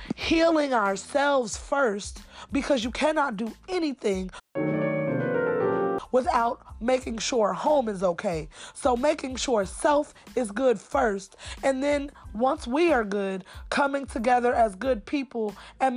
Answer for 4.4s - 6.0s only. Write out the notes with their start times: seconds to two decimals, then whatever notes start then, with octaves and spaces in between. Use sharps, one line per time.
4.55 D#3 F#3 A3 D4 C#5
4.73 D5
4.82 C#5
5.07 C3 F3 A#3 D4 C5
5.20 B4
5.34 A#4
5.46 A4
5.60 A#2 F#3 A#3 C#4 G4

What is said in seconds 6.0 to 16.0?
without making sure home is okay. So, making sure self is good first, and then once we are good, coming together as good people and